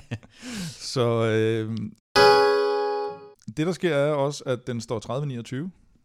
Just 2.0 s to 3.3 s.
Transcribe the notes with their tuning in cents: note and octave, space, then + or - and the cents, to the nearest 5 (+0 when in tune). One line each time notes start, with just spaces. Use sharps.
C#4 +0 G#4 +0 B4 +0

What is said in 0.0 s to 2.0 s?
Så øh,